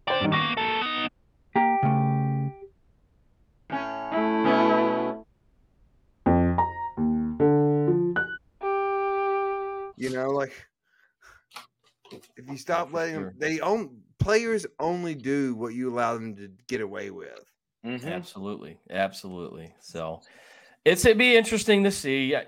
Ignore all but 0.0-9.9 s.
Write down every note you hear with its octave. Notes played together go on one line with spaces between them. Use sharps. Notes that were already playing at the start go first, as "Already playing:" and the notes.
D3 C5 D5 G5
G2 D#3
A#3 B3 C#6 A#6
A#3 A4
B3 D#4
A#3 G4 A#5
C#3 A3
A2 C#4
A3 E4
B2 B3 C#4
F2
A#5
D#2
D3
F3
F#6
G4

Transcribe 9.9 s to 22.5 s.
You know, like if you stop letting sure. them, they own players only do what you allow them to get away with. Mm-hmm. Absolutely, absolutely. So it's it'd be interesting to see.